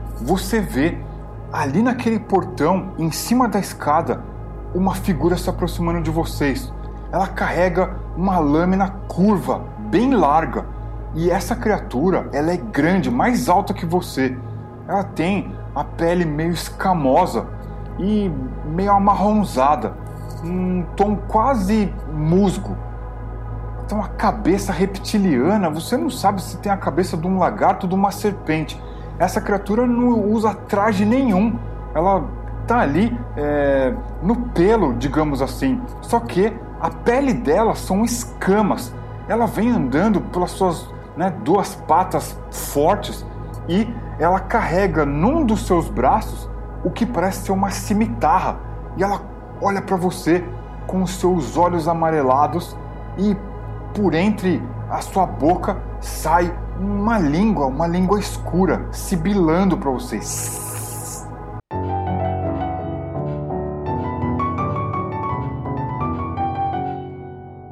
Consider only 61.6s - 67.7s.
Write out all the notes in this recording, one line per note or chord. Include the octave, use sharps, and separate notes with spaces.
F#1 F#2 C#3 F#3 A5
G5
F#1 F#2 C#3 F#3 F#5
E5
F#5
C#2 C#3 E3 E5
F#5
C#2 C#3 E3
D2 D3 F#3
D2 D3 F#3
F#1 E2 B2 A5
B5
F#1 E2 B2 B5
C#6
A1 G2 D3 F#3 D6
C#6
A1 G2 D3 F#3 C#6
A5
C#6
E1 D2 C#3 B5
E1 D2 C#3 B5
A5
B5
F#1 E2 B2 D6
C#6
F#1 E2 B2 G5
G5
C#3 F#3 F#5